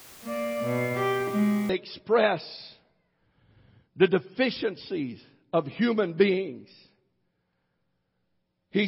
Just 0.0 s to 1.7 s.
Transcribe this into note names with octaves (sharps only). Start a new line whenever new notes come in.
A#3 D5
B2
G4
G#3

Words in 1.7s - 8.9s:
express the deficiencies of human beings. He